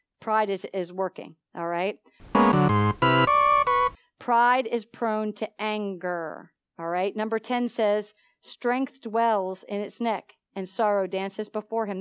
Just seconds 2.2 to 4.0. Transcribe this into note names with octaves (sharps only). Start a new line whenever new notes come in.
G#3 A#3 B3 C#4
D3 F#3
G#2 C6
C3 E4 B4 B5 F6
D5 C#6
B4 C#6